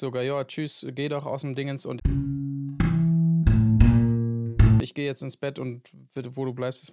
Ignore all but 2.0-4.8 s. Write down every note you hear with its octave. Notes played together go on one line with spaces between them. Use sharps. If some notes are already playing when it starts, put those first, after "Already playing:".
C#3
E3
A2
A#2
A2